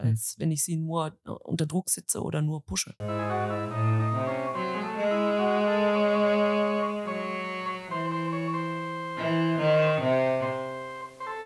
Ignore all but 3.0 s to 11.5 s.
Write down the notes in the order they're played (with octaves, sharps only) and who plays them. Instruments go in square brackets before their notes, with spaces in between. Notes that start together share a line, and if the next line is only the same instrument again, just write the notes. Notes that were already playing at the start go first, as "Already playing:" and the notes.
Already playing: [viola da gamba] G#2
[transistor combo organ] E4
G#4
F#4
E4
[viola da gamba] A2 [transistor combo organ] D#4
[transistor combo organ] D#4
[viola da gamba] C3
[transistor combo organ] C#4
[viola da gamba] F#3 [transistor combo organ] C4
[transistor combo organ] G#3
A3
[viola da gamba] G#3
[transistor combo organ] E4
F#4
A4
C#5
C#5
[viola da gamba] F#3 [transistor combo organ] C#5
[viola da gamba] E3 [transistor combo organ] C5
[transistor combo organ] C5
C#5
C5
[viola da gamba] E3
D#3
C3
[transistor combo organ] C5
C5
A4